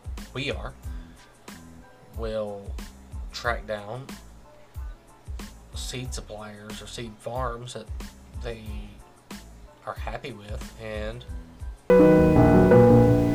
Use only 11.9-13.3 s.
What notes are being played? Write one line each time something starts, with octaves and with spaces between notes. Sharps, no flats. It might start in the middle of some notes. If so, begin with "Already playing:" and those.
Already playing: F#3 B4
D#3
D#2
A#1
F#3
A#2 B4
A#1
A#1